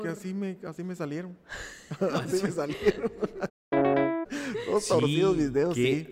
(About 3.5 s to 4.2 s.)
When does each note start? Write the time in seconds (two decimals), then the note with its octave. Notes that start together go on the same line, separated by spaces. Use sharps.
3.72 C#3 E4
3.85 F#4
3.96 E4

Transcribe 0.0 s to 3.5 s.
que así me, así me salieron. así me salieron.